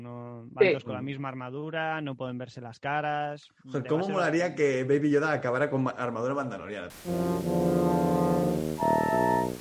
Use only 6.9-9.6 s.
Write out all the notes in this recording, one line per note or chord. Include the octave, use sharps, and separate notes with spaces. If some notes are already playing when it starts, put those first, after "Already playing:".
C2 F#2 F3
E2 D3 F3
D#2
D#1 E5 A5 A#5
B1